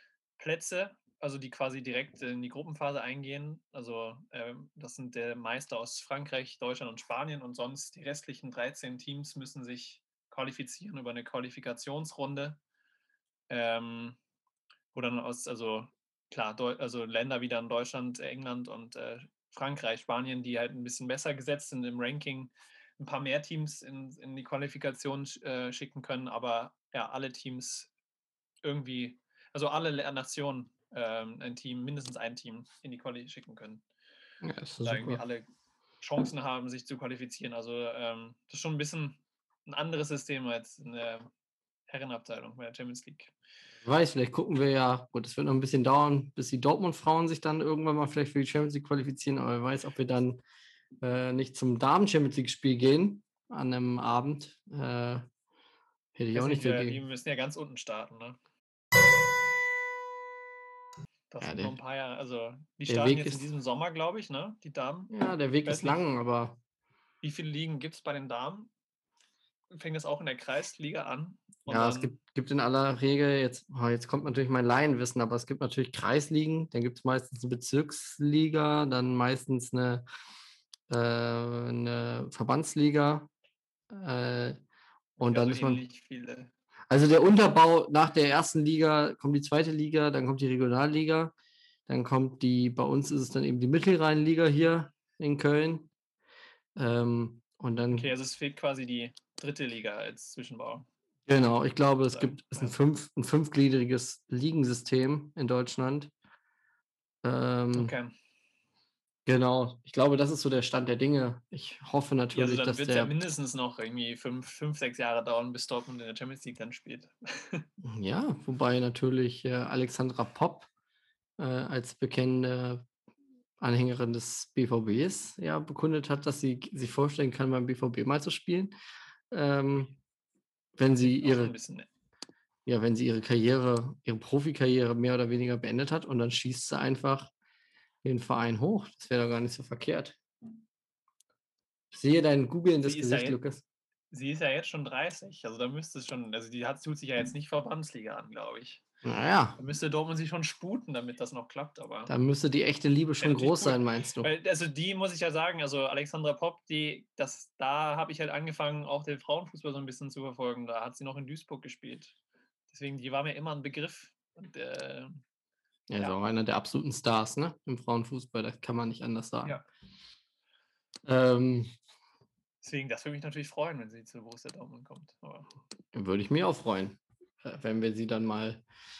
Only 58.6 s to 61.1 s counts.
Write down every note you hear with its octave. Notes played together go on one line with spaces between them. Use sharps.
B4 B5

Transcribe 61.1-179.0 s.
Das ja, sind noch ein paar Jahre. Also, die starten Weg jetzt in diesem Sommer, glaube ich, ne? Die Damen. Ja, der Weg ist lang, aber. Wie viele Ligen gibt es bei den Damen? Fängt das auch in der Kreisliga an? Ja, es gibt, gibt in aller Regel, jetzt, oh, jetzt kommt natürlich mein Laienwissen, aber es gibt natürlich Kreisligen, dann gibt es meistens eine Bezirksliga, dann meistens eine, äh, eine Verbandsliga. Äh, und ja, dann ist man. Viele. Also der Unterbau nach der ersten Liga kommt die zweite Liga, dann kommt die Regionalliga, dann kommt die, bei uns ist es dann eben die Mittelrheinliga hier in Köln. Ähm, und dann. Okay, also es fehlt quasi die dritte Liga als Zwischenbau. Genau, ich glaube, es gibt es ein, fünf, ein fünfgliedriges Ligensystem in Deutschland. Ähm, okay. Genau, ich glaube, das ist so der Stand der Dinge. Ich hoffe natürlich, ja, also dann wird es ja mindestens noch irgendwie fünf, fünf, sechs Jahre dauern, bis Dortmund in der Champions League dann spielt. ja, wobei natürlich äh, Alexandra Popp äh, als bekennende Anhängerin des BVBs ja bekundet hat, dass sie sich vorstellen kann, beim BVB mal zu spielen. Ähm, wenn sie ihre ja, wenn sie ihre Karriere, ihre Profikarriere mehr oder weniger beendet hat und dann schießt sie einfach den Verein hoch. Das wäre doch gar nicht so verkehrt. Ich sehe dein googelndes Gesicht, ja Lukas. Sie ist ja jetzt schon 30, also da müsste es schon, also die hat, tut sich ja jetzt nicht Verbandsliga an, glaube ich. Naja. Da müsste Dortmund sich schon sputen, damit das noch klappt, aber. Da müsste die echte Liebe schon groß sein, meinst du? Weil, also die muss ich ja sagen, also Alexandra Popp, die, das, da habe ich halt angefangen, auch den Frauenfußball so ein bisschen zu verfolgen. Da hat sie noch in Duisburg gespielt. Deswegen, die war mir immer ein Begriff. Und äh, er ist auch einer der absoluten Stars, ne? Im Frauenfußball, das kann man nicht anders sagen. Ja. Ähm, Deswegen, das würde mich natürlich freuen, wenn sie zu Borussia Dortmund kommt. Aber würde ich mich auch freuen, wenn wir sie dann mal